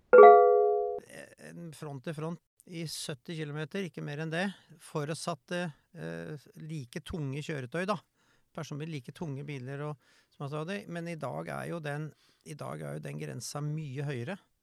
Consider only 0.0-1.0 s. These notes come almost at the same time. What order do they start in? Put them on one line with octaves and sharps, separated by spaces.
B4 G#4 F5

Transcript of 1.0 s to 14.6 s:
en front til front i 70 km, ikke mer enn det. Forutsatte eh, like tunge kjøretøy, da. Personlig like tunge biler og som jeg sa det. Men i dag er jo den, er jo den grensa mye høyere